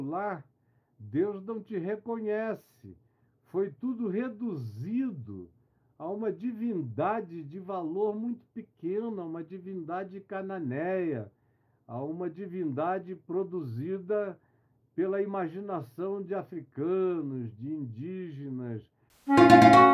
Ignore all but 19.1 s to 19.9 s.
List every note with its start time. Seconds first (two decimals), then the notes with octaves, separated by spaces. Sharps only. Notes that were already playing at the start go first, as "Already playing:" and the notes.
19.27 C#4
19.37 F4
19.50 F4
19.62 F4
19.73 F#4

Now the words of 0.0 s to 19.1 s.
lá, Deus não te reconhece. Foi tudo reduzido a uma divindade de valor muito pequeno, a uma divindade cananeia, a uma divindade produzida pela imaginação de africanos, de indígenas,